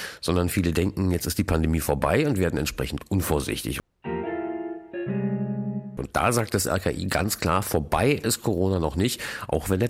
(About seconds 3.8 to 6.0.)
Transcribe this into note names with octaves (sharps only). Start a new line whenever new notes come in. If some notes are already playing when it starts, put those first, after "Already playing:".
E2 F3 A#3 G4 A#5
E4 F4 G#4 A4
F4 C#5
C3 G3 G#3